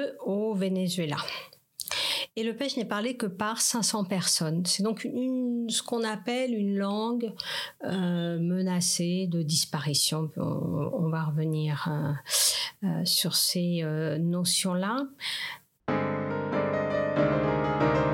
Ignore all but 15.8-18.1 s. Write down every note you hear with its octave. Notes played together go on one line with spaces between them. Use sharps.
G2 D3 G#3 C4 G#4
A#4
G2 D3 G#3 C4 D5
D#5
D5
D#5
D2 C3 D#3 G#3 D4 D5
C5
G#4
A#4
G#4
D2 C3 D#3 G#3 D4 A#4
C5